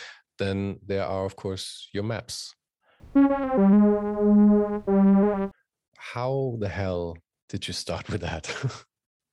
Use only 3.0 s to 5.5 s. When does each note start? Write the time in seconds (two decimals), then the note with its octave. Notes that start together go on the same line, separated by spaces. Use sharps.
3.15 C#4
3.30 C#4
3.43 C4
3.57 G3
3.73 G#3
4.87 G3
5.23 G#3
5.34 G3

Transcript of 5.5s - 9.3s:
how the hell did you start with that?